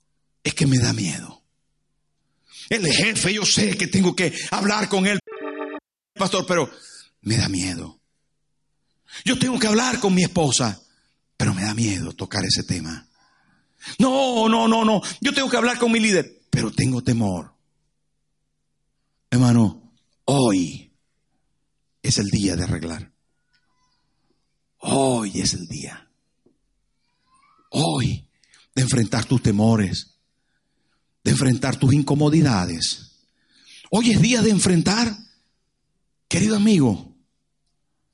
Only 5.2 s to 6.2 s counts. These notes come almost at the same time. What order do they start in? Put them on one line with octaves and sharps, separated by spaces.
A4 G4 D#5 D4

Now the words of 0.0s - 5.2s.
es que me da miedo. El jefe, yo sé que tengo que hablar con él,